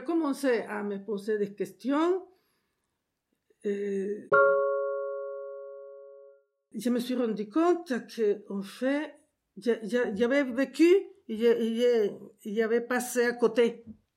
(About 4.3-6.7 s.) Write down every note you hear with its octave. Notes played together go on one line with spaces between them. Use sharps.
G#4 C#5 C#6 F6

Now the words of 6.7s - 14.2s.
je me suis rendu compte que, en fait, j'avais vécu et j'avais passé à côté